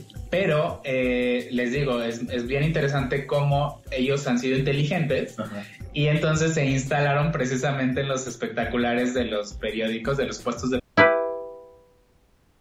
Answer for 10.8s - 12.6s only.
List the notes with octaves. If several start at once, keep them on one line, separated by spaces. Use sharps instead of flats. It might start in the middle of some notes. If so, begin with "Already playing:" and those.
E4 G4 B4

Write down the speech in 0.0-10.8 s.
Pero eh, les digo, es, es bien interesante cómo ellos han sido inteligentes y entonces se instalaron precisamente en los espectaculares de los periódicos, de los puestos de